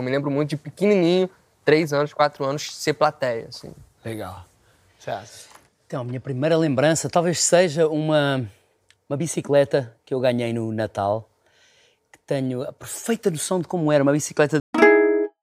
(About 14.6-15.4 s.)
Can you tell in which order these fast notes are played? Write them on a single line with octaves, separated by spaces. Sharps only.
D#4 E4 G#4